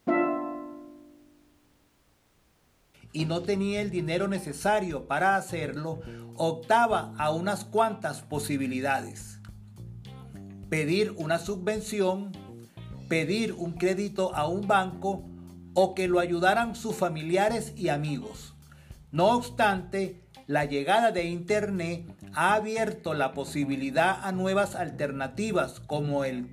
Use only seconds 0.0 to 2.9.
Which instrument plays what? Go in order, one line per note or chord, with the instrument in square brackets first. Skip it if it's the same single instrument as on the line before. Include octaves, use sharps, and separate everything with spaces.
[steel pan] B3 D4 F4 E5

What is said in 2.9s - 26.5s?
y no tenía el dinero necesario para hacerlo, optaba a unas cuantas posibilidades. Pedir una subvención, pedir un crédito a un banco o que lo ayudaran sus familiares y amigos. No obstante, la llegada de Internet ha abierto la posibilidad a nuevas alternativas como el